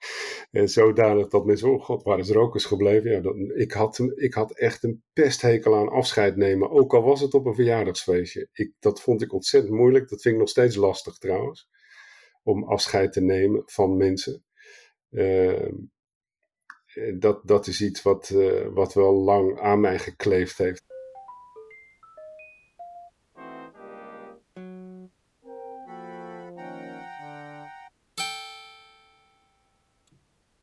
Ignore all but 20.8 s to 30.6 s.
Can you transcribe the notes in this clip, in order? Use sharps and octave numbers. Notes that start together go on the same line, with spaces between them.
C5
G5
B5
A4
C7
E6
D#5
D#7
F5
F5
E3 A3 C4 D#4 F#4 C5
C#2 G3 A#3 D4 G4 D#5
F#3
C4 A#4 G5
F3 A#3 F#4 A4 G5 B5
D#3 A#3 C#4 F#5 G5 A#5
D3
A4 G5